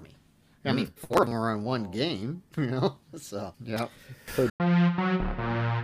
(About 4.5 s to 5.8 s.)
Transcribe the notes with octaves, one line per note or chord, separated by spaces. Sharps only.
F3
F#3
D1
A#2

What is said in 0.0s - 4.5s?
me. I mean, mm-hmm. four of them were in one game. You know, so yeah. played